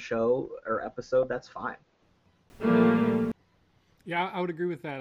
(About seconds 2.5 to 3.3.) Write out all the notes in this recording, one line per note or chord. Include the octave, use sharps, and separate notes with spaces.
A#2 E3 F3 G3 A3 A#3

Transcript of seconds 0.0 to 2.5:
show or episode, that's fine.